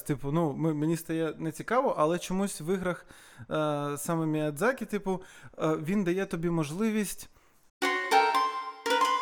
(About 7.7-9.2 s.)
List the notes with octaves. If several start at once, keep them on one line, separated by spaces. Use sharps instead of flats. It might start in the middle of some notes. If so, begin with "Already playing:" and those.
F#4 C#5 C6
A4 A#4 E5 G5
C6
A#4 B4
B5 C6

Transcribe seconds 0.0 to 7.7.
Типу, ну, мені стає нецікаво, але чомусь в іграх а, саме Міядзакі, типу, він дає тобі можливість.